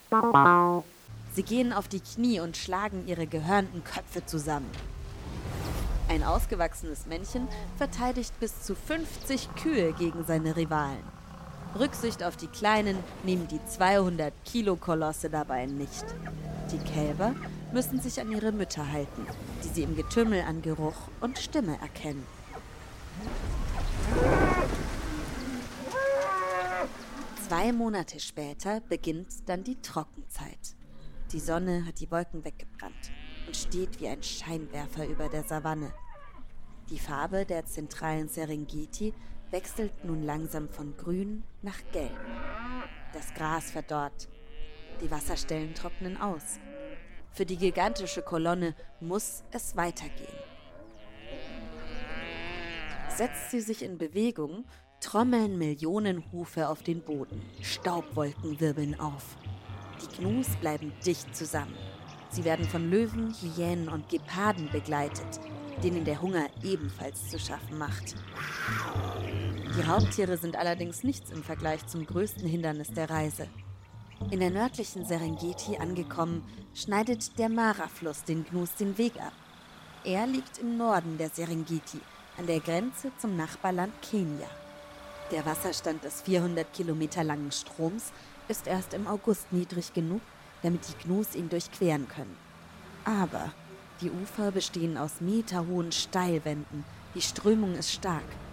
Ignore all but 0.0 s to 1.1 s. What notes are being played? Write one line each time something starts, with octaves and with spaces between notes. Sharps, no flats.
A3
A#3
C#3
F3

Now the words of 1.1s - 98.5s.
Sie gehen auf die Knie und schlagen ihre gehörnten Köpfe zusammen. Ein ausgewachsenes Männchen verteidigt bis zu 50 Kühe gegen seine Rivalen. Rücksicht auf die Kleinen nehmen die 200 Kilo Kolosse dabei nicht. Die Kälber müssen sich an ihre Mütter halten, die sie im Getümmel an Geruch und Stimme erkennen. Zwei Monate später beginnt dann die Trockenzeit. Die Sonne hat die Wolken weggebrannt und steht wie ein Scheinwerfer über der Savanne. Die Farbe der zentralen Serengeti wechselt nun langsam von grün nach gelb. Das Gras verdorrt. Die Wasserstellen trocknen aus. Für die gigantische Kolonne muss es weitergehen. Setzt sie sich in Bewegung, trommeln Millionen Hufe auf den Boden. Staubwolken wirbeln auf. Die Gnus bleiben dicht zusammen. Sie werden von Löwen, Hyänen und Geparden begleitet, denen der Hunger ebenfalls zu schaffen macht. Die Raubtiere sind allerdings nichts im Vergleich zum größten Hindernis der Reise. In der nördlichen Serengeti angekommen, schneidet der Mara-Fluss den Gnus den Weg ab. Er liegt im Norden der Serengeti, an der Grenze zum Nachbarland Kenia. Der Wasserstand des 400 Kilometer langen Stroms ist erst im August niedrig genug, damit die Gnus ihn durchqueren können. Aber die Ufer bestehen aus meterhohen Steilwänden, die Strömung ist stark